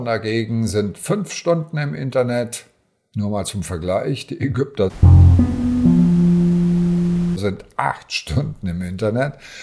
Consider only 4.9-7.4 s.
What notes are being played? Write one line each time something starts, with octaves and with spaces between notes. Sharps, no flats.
F2 C3
B3
F3